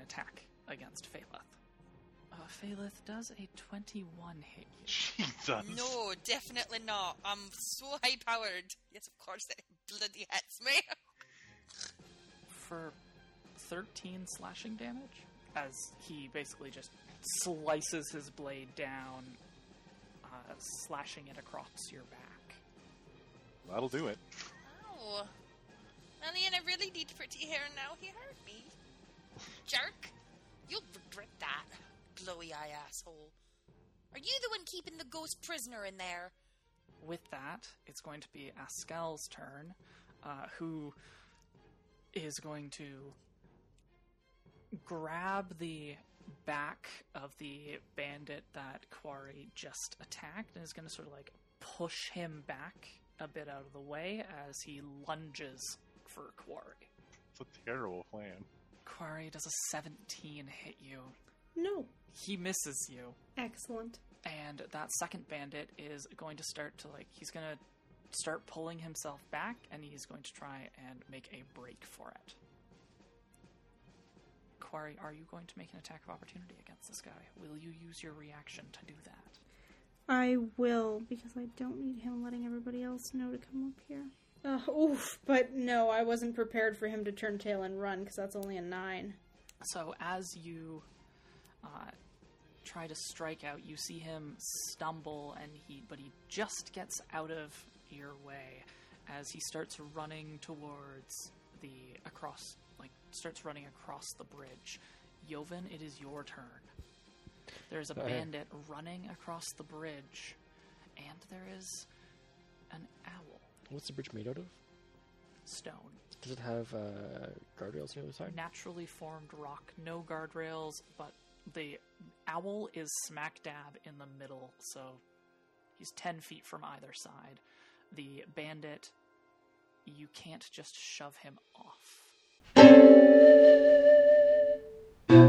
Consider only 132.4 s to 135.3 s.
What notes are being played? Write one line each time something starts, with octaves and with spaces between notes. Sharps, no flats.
C4 C#4 G4 A4 D5
B2 E4 C5